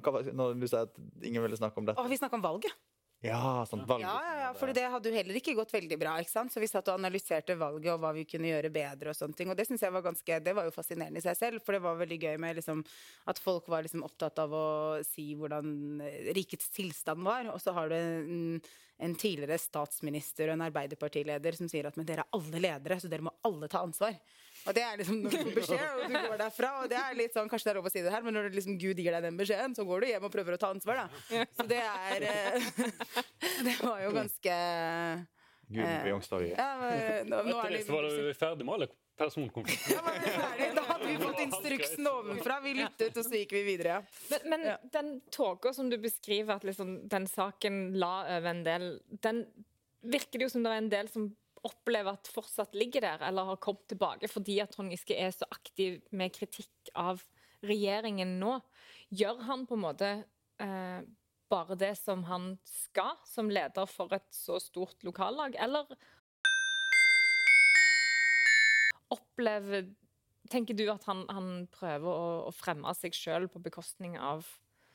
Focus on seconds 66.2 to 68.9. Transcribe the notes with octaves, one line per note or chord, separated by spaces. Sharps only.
G6
C7
C#7
A#6
A6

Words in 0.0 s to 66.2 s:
Hva, når du sier at ingen ville snakke om dette? Å, vi snakker om valget. Ja, sånn valg. Ja, ja, ja, for det hadde jo heller ikke gått veldig bra. ikke sant? Så vi satt og analyserte valget og hva vi kunne gjøre bedre. Og sånne ting. Og det synes jeg var ganske, det var jo fascinerende i seg selv, for det var veldig gøy med liksom, at folk var liksom opptatt av å si hvordan rikets tilstand var. Og så har du en, en tidligere statsminister og en arbeiderpartileder som sier at men dere er alle ledere, så dere må alle ta ansvar. Og det er liksom når du får beskjed, og du går derfra. Og det er litt sånn, Kanskje det er lov å si det her, men når liksom Gud gir deg den beskjeden, så går du hjem og prøver å ta ansvar, da. Så det er eh, Det var jo ganske Gud vi eh. Ja, nå, nå er det, var du ferdig med alle personkonflikter? Ja, da hadde vi fått instruksen ovenfra. Vi lyttet, og så gikk vi videre. Men, men ja. den tåka som du beskriver, at liksom den saken la over en del, den virker det jo som det er en del som opplever at fortsatt ligger der, eller har kommet tilbake fordi at Trond Giske er så aktiv med kritikk av regjeringen nå, gjør han på en måte eh, bare det som han skal, som leder for et så stort lokallag, eller